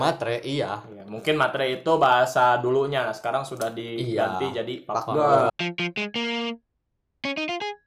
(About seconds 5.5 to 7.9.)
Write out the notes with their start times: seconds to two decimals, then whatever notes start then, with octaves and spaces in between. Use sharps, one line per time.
5.60 F3
5.79 F3
5.97 G#3
6.16 A#3
7.25 C#4
7.37 D#4
7.49 F4
7.61 G#4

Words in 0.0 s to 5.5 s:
matre iya Iya, mungkin materi itu bahasa dulunya, sekarang sudah diganti Iya. jadi Fuck fuck girl. girl.